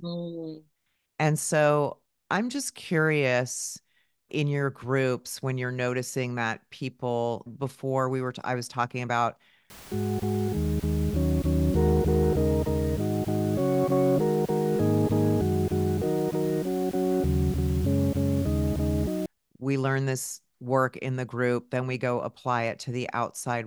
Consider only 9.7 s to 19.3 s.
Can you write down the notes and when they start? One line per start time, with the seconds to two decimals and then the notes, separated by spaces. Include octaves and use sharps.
9.91 G#2 G#3 F#4
10.22 G#2 G#3 F#4
10.52 D#2 D#3 G#3
10.83 D#2 D#3 G#3
11.13 D#2 D#3 F#3 C#4
11.44 D#2 D#3 F#3 C#4
11.74 D#2 D#3 G#3 F#4 A#4
12.04 D#2 D#3 G#3 F#4 A#4
12.35 D#2 C#3 G#3 D#4 A#4
12.66 D#2 C#3 G#3 D#4 A#4
12.96 G#2 D#3 G#3 D#4 F#4
13.26 G#2 D#3 G#3 D#4 F#4
13.57 C#3 F#3 C#4 F#4 C#5
13.88 C#3 F#3 C#4 F#4 C#5
14.18 D#3 G#3 F#4 A#4
14.49 D#3 G#3 F#4 A#4
14.79 G#2 D#3 A#3 D#4 G#4
15.10 G#2 D#3 A#3 D#4 G#4
15.41 F#2 D#3 G#3 F#4
15.71 F#2 D#3 G#3 F#4
16.01 D#3 F#3 D#4 F#4 A#4
16.32 D#3 F#3 D#4 F#4 A#4
16.62 F#3 C#4 F#4
16.93 F#3 C#4 F#4
17.24 D#2 C#3 F#3
17.54 D#2 C#3 F#3
17.84 F#2 C#3 G#3 C#4
18.15 F#2 C#3 G#3 C#4
18.45 D#2 C#3 G#3 D#4
18.76 D#2 C#3 G#3 D#4
19.06 F#3 D#4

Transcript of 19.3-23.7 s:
we learn this work in the group, then we go apply it to the outside